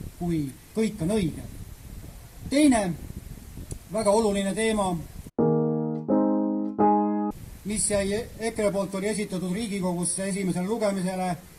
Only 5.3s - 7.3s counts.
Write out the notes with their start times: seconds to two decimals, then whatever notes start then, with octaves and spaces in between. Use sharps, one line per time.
5.38 D#3 A#3 G#4
6.08 G#3 C4 D#4
6.78 G#3 D#4 G#4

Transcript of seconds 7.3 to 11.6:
mis jäi EKRE poolt, oli esitatud Riigikogusse esimesele lugemisele,